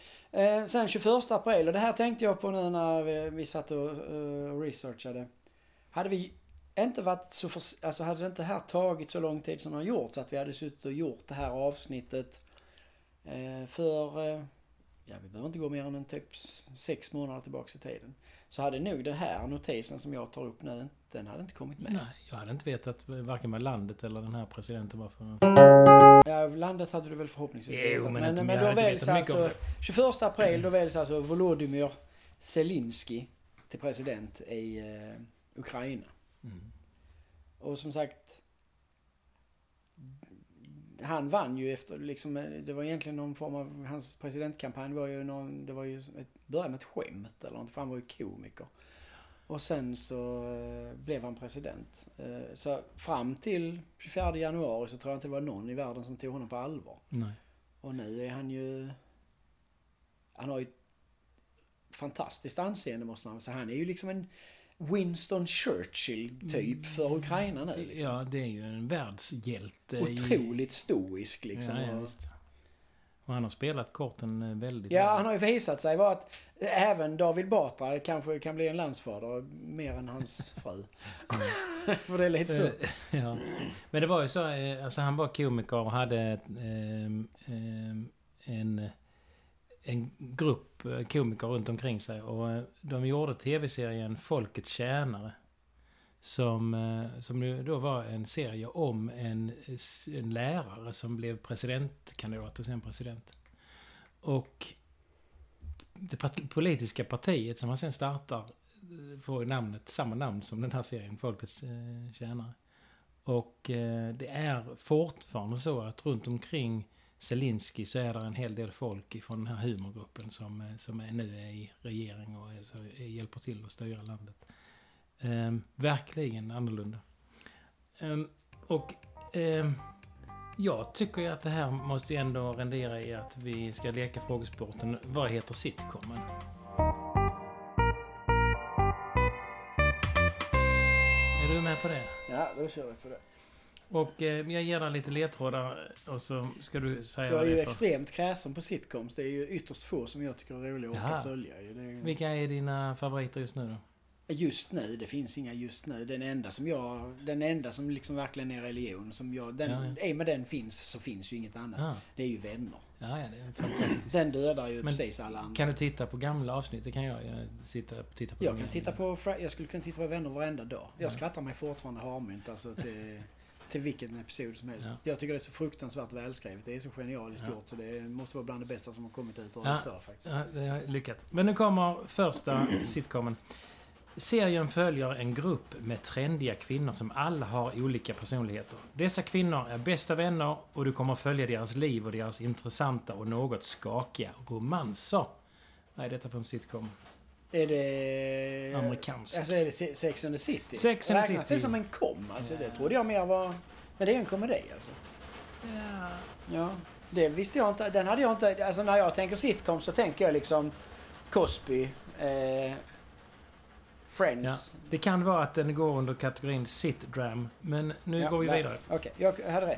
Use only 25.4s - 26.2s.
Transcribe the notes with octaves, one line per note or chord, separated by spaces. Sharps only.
G3
C#3
G#4
G#4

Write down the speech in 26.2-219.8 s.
Ja, landet hade du väl förhoppningsvis Jo, men, men, men då väljs alltså, 21 april då väljs alltså Volodymyr Zelensky till president i eh, Ukraina. Mm. Och som sagt, han vann ju efter, liksom, det var egentligen någon form av, hans presidentkampanj var ju någon, det var ju, ett, började med ett skämt eller något, för han var ju komiker. Och sen så eh, blev han president. Eh, så fram till 24 januari så tror jag inte det var någon i världen som tog honom på allvar. Nej. Och nu är han ju, han har ju fantastiskt anseende måste man säga. Han är ju liksom en Winston Churchill typ mm. för Ukraina nu. Liksom. Ja, det är ju en världshjälte. Otroligt stoisk liksom. Ja, ja, och han har spelat korten eh, väldigt Ja, väl. han har ju visat sig vara att även David Batra kanske kan bli en landsfader mer än hans fru. För det är lite så. ja. Men det var ju så, eh, alltså han var komiker och hade eh, eh, en en grupp eh, komiker runt omkring sig. Och eh, de gjorde tv-serien Folkets tjänare. Som, eh, som då var en serie om en, eh, en lärare som blev presidentkandidat och sen president. Och det politiska partiet som han sen startar eh, får namnet, samma namn som den här serien, Folkets tjänare. Och det är fortfarande så att runt omkring Zelinski så är det en hel del folk från den här humorgruppen som, som är, nu är i regering och är, så, hjälper till att styra landet. Eh, verkligen annorlunda. Eh, och eh, jag tycker ju att det här måste ändå rendera i att vi ska leka frågesporten. Vad heter sitcomen? Är du med på det? Ja, då kör vi på det. Och eh, jag ger dig lite ledtrådar och så ska du säga Jag är ju för. extremt kräsen på sitcoms. Det är ju ytterst få som jag tycker är roliga att följa. ju. Är, Vilka är dina favoriter just nu då? Just nu, det finns inga just nu. Den enda som jag, den enda som liksom verkligen är religion, som jag, den, Ja, ja. är med den finns så finns ju inget annat. Ja, Det är ju vänner. ja, ja det är fantastiskt. Den dödar ju Men precis alla andra. Kan du titta på gamla avsnitt? Det kan jag. Jag sitter och tittar på Jag kan titta på, jag skulle kunna titta på Vänner varenda dag. Jag Ja. skrattar mig fortfarande harmynt alltså till, till vilken episod som helst. Ja. Jag tycker det är så fruktansvärt välskrivet. Det är så genialiskt gjort så det måste vara bland det bästa som har kommit ut ur Ja. USA faktiskt. Ja, det är lyckat. Men nu kommer första sitcomen. Serien följer en grupp med trendiga kvinnor som alla har olika personligheter. Dessa kvinnor är bästa vänner och du kommer följa deras liv och deras intressanta och något skakiga romanser. Vad är detta för en sitcom? Är det... Amerikansk. Alltså är det Se- Sex and the City? Sex and the Räknas City. det som en kom? Alltså det Ja. trodde jag mer var... Men det är en komedi alltså? Ja. Ja. Det visste jag inte. Den hade jag inte... Alltså när jag tänker sitcom så tänker jag liksom Cosby, eh, Friends. Det kan vara att den går under kategorin sit-dram. Men nu Ja, går vi nej. vidare. Okej, jag hade rätt.